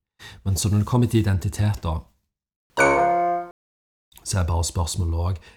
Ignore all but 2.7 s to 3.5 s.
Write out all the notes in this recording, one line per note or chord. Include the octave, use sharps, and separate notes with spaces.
C#2 A#5 F#6 C#7
F3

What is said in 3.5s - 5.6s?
så er bare spørsmålet òg